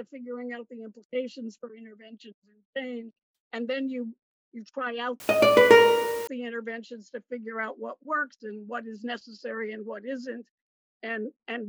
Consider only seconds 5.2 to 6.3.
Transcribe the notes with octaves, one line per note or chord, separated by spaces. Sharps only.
D#5
D5
B4
A#4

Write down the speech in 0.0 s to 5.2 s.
to figuring out the implications for interventions and change and then you you try out